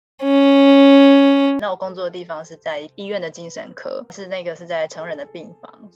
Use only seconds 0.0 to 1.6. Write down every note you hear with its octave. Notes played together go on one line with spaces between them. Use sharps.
C#4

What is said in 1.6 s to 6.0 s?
那我工作的地方是在医院的精神科，是那个是在成人的病房。